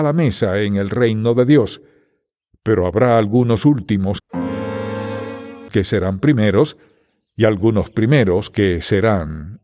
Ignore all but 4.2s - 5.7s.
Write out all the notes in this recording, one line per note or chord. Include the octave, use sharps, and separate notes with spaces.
F2 G#2 A#3 C#4 A4 C5